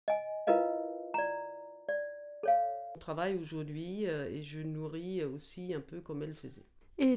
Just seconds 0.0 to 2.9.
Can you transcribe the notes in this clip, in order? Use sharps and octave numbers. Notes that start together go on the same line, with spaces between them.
D#5 G#5
E4 F4 A#4 B4 D#5 F5
D5 A#5
D5
A4 C#5 F5